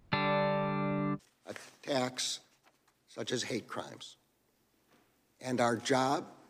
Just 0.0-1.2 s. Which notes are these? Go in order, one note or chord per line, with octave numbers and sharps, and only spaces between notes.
D3 G3 D4